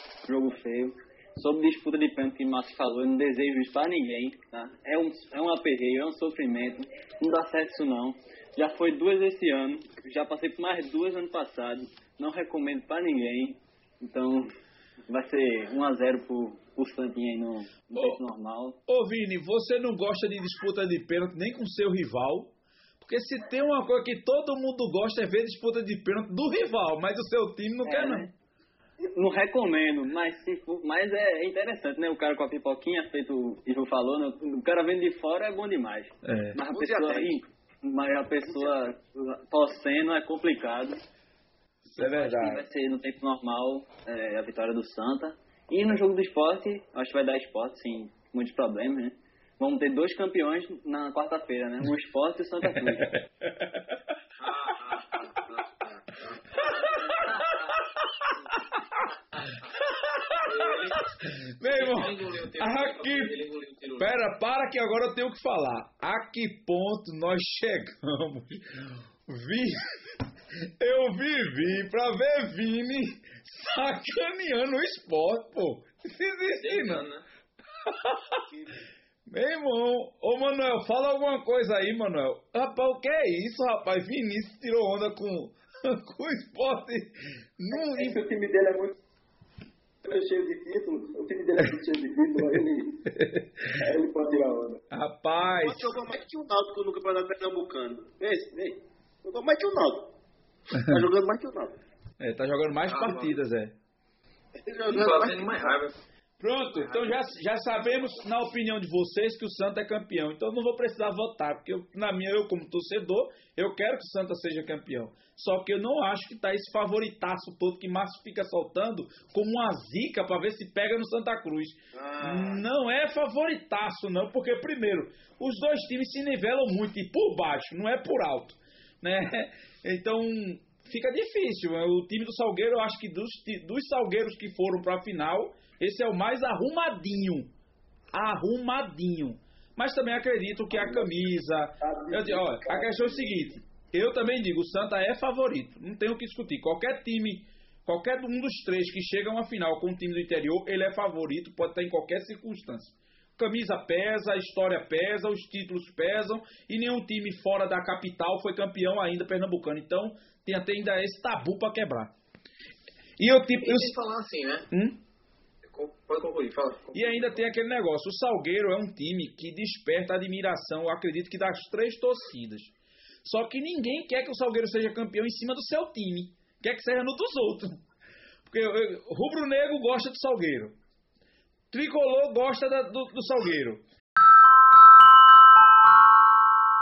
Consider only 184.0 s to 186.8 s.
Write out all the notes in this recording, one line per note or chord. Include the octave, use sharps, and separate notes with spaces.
E6 G6
C6
E6 G6
C6 F#7
E6 G6
A5
C#6 F6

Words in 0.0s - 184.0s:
jogo feio. Sobre disputa de pênalti que o Márcio falou, eu não desejo isso para ninguém, tá? É um, é um aperreio, é um sofrimento, não dá certo isso não. Já foi duas esse ano, já passei por mais duas ano passado, não recomendo para ninguém, então vai ser 1 a 0 pro, pro Santinha aí no, no Ô. tempo normal. Ô Vini, você não gosta de disputa de pênalti nem com seu rival? Porque se tem uma coisa que todo mundo gosta é ver disputa de pênalti do rival, mas o seu time não É, quer né? não. Não recomendo, mas, se for, mas é interessante, né? O cara com a pipoquinha, feito o Ivo falou, né? o cara vendo de fora é bom demais. É. Mas a pessoa, mas a pessoa torcendo é complicado. Isso é Acho que vai verdade. ser no tempo normal é, a vitória do Santa. E no jogo do esporte, acho que vai dar esporte, sem muitos problemas, né? Vamos ter dois campeões na quarta-feira, né? O esporte e o Santa Cruz. Meu irmão, aqui. Pera, para que agora eu tenho que falar. A que ponto nós chegamos? Vi... Eu vivi pra ver Vini sacaneando o esporte, pô. Isso existe, não. né? Meu irmão, ô Manuel, fala alguma coisa aí, Manuel. Rapaz, o que é isso, rapaz? Vinícius tirou onda com, com o esporte. Não, É que o time dele é muito cheio de títulos. O time dele é muito cheio de títulos. Ele, aí ele pode tirar onda. Rapaz, jogou mais que o Náutico no Campeonato Pernambucano. Vê, vê. Jogou mais que o Náutico. Tá jogando mais que o Náutico. é, tá jogando mais Ah, partidas, é. Tá jogando mais mais raiva. Pronto, então já, já sabemos, na opinião de vocês, que o Santa é campeão. Então não vou precisar votar, porque eu, na minha, eu como torcedor, eu quero que o Santa seja campeão. Só que eu não acho que tá esse favoritaço todo que Márcio fica soltando como uma zica para ver se pega no Santa Cruz. Ah. Não é favoritaço, não, porque primeiro, os dois times se nivelam muito e por baixo, não é por alto, né? Então fica difícil. O time do Salgueiro, eu acho que dos, dos Salgueiros que foram para a final, esse é o mais arrumadinho. arrumadinho. Mas também acredito que a camisa. Eu, olha, a questão é o seguinte: eu também digo, o Santa é favorito. Não tem o que discutir. Qualquer time, qualquer um dos três que chega a uma final com o time do interior, ele é favorito, pode estar em qualquer circunstância. Camisa pesa, a história pesa, os títulos pesam e nenhum time fora da capital foi campeão ainda pernambucano. Então tem até ainda esse tabu para quebrar. E eu tipo. E Eu, falar assim, né? hum? Pode concluir, fala. E ainda tem aquele negócio, o Salgueiro é um time que desperta admiração, eu acredito que das três torcidas. Só que ninguém quer que o Salgueiro seja campeão em cima do seu time. Quer que seja no dos outros. Porque eh, rubro-negro gosta do Salgueiro. Tricolor gosta da- do, do Salgueiro.